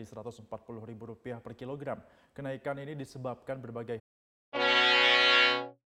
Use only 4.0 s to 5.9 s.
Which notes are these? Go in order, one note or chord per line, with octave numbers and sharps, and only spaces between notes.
B2 C#4